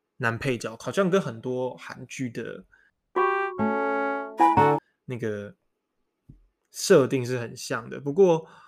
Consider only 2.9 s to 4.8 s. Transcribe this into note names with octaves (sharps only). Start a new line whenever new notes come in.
F#4 G4 C#6
A3 C#4
E4 G#5 B5
D3 F#4 A4 A#5